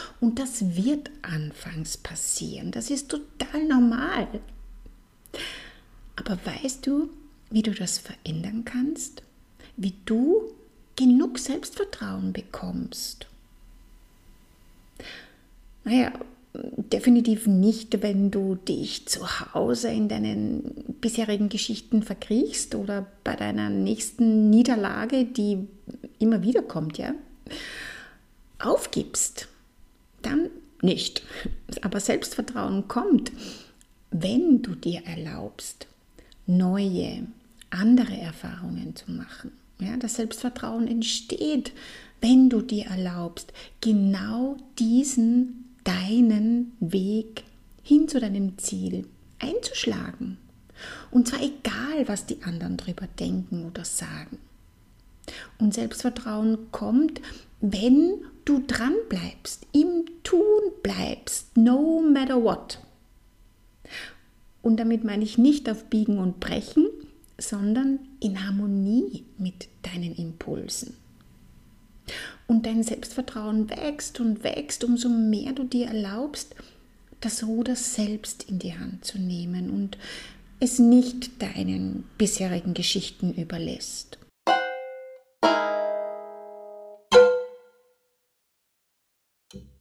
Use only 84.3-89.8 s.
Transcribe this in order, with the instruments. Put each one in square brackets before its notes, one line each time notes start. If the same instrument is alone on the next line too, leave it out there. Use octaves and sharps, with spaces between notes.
[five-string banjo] C5 F#5 G5
G#3 D#4 E4 A#4
[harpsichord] B4 F5 F#5 A5 B5 C6